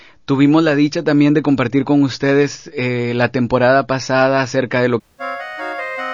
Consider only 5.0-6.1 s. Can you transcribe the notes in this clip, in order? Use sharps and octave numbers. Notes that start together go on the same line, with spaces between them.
C4 C#5 F5
D#5 F#5
D#4 F#4 C#5 F5
C5 D#5
C4 D#5 F#5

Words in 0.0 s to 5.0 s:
Tuvimos la dicha también de compartir con ustedes eh, la temporada pasada acerca de lo